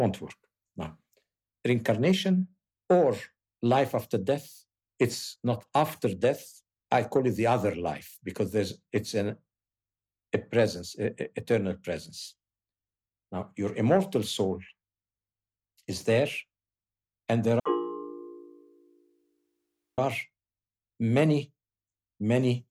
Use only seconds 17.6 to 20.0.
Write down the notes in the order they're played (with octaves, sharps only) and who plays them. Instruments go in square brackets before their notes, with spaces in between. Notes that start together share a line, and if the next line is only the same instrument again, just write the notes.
[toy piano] D4 F4 G#4 A#4 C6 D6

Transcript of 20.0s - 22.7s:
are many, many